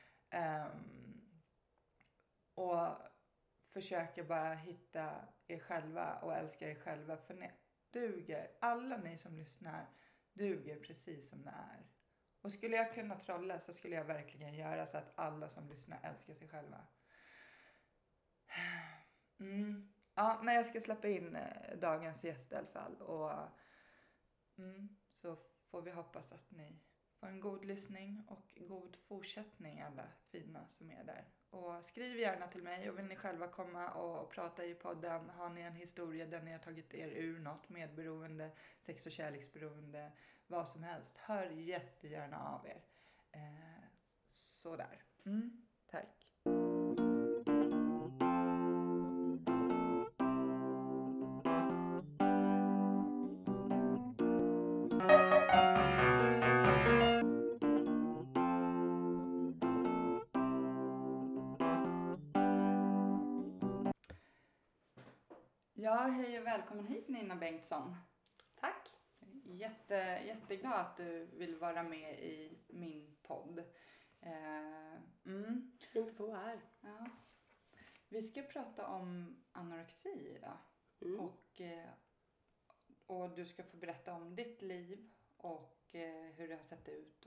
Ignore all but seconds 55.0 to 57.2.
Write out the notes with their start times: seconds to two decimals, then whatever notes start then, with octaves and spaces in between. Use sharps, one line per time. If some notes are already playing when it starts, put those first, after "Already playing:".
Already playing: F#3
55.09 C#4 D#5
55.31 C#4 D#5
55.49 F#5
55.53 F#3 F5
55.75 C#2
55.98 B2
56.19 A#3
56.42 B2
56.64 C#2
56.86 A#3
57.00 F5